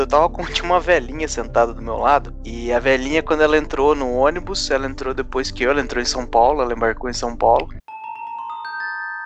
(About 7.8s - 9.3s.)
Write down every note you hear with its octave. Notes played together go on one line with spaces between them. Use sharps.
A5
A#5
A#5
A#5
C6
D#6
G6
A6